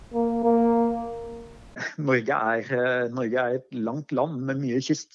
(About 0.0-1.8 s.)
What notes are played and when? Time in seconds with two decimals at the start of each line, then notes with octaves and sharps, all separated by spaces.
0.14 A#3
0.44 A#3